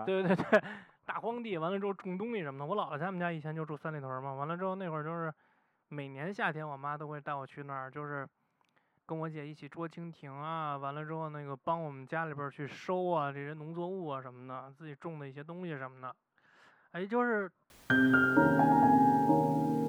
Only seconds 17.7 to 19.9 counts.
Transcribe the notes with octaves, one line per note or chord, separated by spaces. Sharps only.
C3 G6
F6
D#3 A#3 C#4 A#5
G#5
A#5
C3 G#5
D#3 A#3 C#4 A#5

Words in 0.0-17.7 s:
对对对，大荒地完了之后种东西什么的。我姥姥他们家以前就住三里屯儿嘛，完了之后那会儿就是每年夏天我妈都会带我去那儿，就是跟我姐一起捉蜻蜓啊，完了之后那个帮我们家里边儿去收啊这些农作物啊什么的，自己种的一些东西什么的。哎，就是